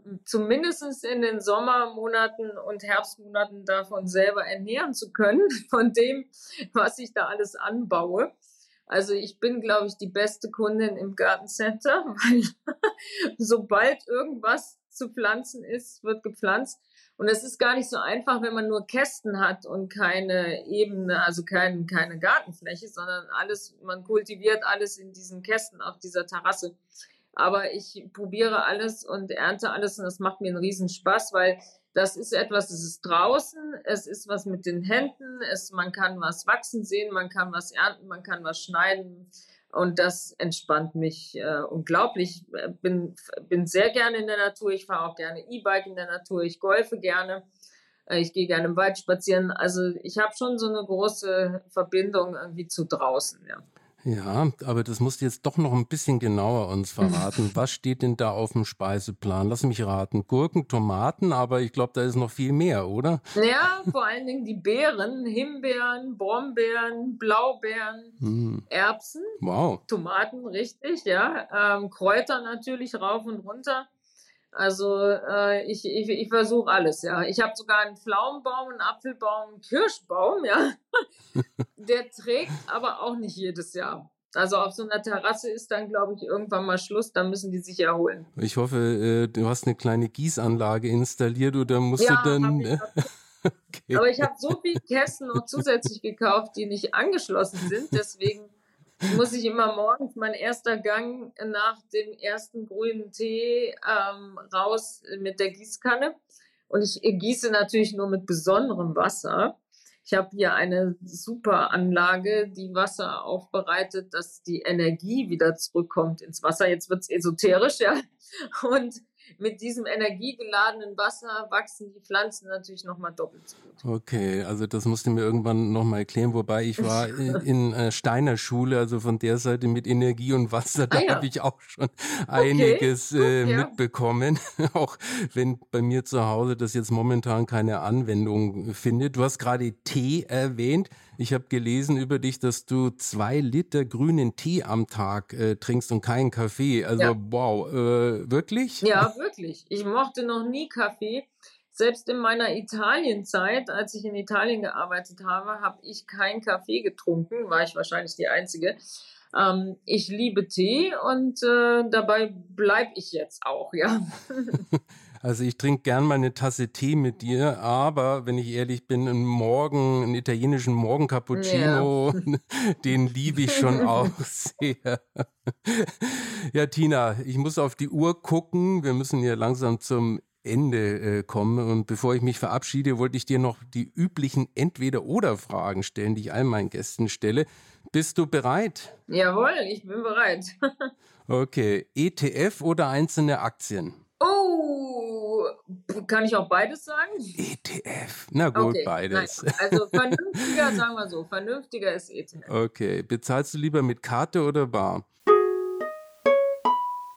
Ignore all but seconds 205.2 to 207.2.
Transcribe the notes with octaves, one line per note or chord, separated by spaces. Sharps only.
F#4 G#4
D#5
C#5
B5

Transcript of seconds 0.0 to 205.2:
zumindest in den Sommermonaten und Herbstmonaten davon selber ernähren zu können, von dem, was ich da alles anbaue. Also ich bin, glaube ich, die beste Kundin im Gartencenter, weil sobald irgendwas zu pflanzen ist, wird gepflanzt. Und es ist gar nicht so einfach, wenn man nur Kästen hat und keine Ebene, also kein, keine Gartenfläche, sondern alles, man kultiviert alles in diesen Kästen auf dieser Terrasse. Aber ich probiere alles und ernte alles und das macht mir einen Riesenspaß, weil das ist etwas, es ist draußen, es ist was mit den Händen, es, man kann was wachsen sehen, man kann was ernten, man kann was schneiden und das entspannt mich äh, unglaublich. Ich bin, bin sehr gerne in der Natur, ich fahre auch gerne E-Bike in der Natur, ich golfe gerne, äh, ich gehe gerne im Wald spazieren. Also ich habe schon so eine große Verbindung irgendwie zu draußen, ja. Ja, aber das musst du jetzt doch noch ein bisschen genauer uns verraten. Was steht denn da auf dem Speiseplan? Lass mich raten. Gurken, Tomaten, aber ich glaube, da ist noch viel mehr, oder? Ja, vor allen Dingen die Beeren, Himbeeren, Brombeeren, Blaubeeren, hm. Erbsen. Wow. Tomaten, richtig, ja. Ähm, Kräuter natürlich rauf und runter. Also äh, ich, ich, ich versuche alles, ja. Ich habe sogar einen Pflaumenbaum, einen Apfelbaum, einen Kirschbaum, ja. Der trägt aber auch nicht jedes Jahr. Also auf so einer Terrasse ist dann, glaube ich, irgendwann mal Schluss, da müssen die sich erholen. Ich hoffe, äh, du hast eine kleine Gießanlage installiert oder musst ja, du dann. Ich okay. Aber ich habe so viele Kästen noch zusätzlich gekauft, die nicht angeschlossen sind. Deswegen muss ich immer morgens mein erster Gang nach dem ersten grünen Tee ähm, raus mit der Gießkanne. Und ich gieße natürlich nur mit besonderem Wasser. Ich habe hier eine super Anlage, die Wasser aufbereitet, dass die Energie wieder zurückkommt ins Wasser. Jetzt wird's esoterisch, ja. Und mit diesem energiegeladenen Wasser wachsen die Pflanzen natürlich nochmal doppelt so gut. Okay, also das musst du mir irgendwann nochmal erklären, wobei ich war in, in äh, Steiner Schule, also von der Seite mit Energie und Wasser, da ah, ja. habe ich auch schon einiges okay. äh, mitbekommen, auch wenn bei mir zu Hause das jetzt momentan keine Anwendung findet. Du hast gerade Tee erwähnt. Ich habe gelesen über dich, dass du zwei Liter grünen Tee am Tag äh, trinkst und keinen Kaffee. Also ja. wow, äh, wirklich? Ja, wirklich. Ich mochte noch nie Kaffee. Selbst in meiner Italienzeit, als ich in Italien gearbeitet habe, habe ich keinen Kaffee getrunken, war ich wahrscheinlich die Einzige. Ähm, ich liebe Tee und äh, dabei bleibe ich jetzt auch, ja. Also ich trinke gern mal eine Tasse Tee mit dir, aber wenn ich ehrlich bin, einen Morgen, einen italienischen Morgen Cappuccino, ja. den liebe ich schon auch sehr. Ja, Tina, ich muss auf die Uhr gucken. Wir müssen ja langsam zum Ende äh, kommen. Und bevor ich mich verabschiede, wollte ich dir noch die üblichen Entweder-Oder-Fragen stellen, die ich all meinen Gästen stelle. Bist du bereit? Jawohl, ich bin bereit. okay, ETF oder einzelne Aktien? Oh, kann ich auch beides sagen? ETF. Na gut, okay, beides. Nein. Also vernünftiger, sagen wir so, vernünftiger ist ETF. Okay, bezahlst du lieber mit Karte oder Bar?